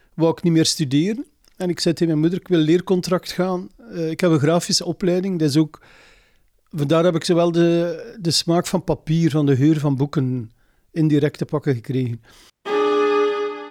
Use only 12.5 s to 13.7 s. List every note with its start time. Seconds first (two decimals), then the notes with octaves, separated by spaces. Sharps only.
12.66 D4 G#4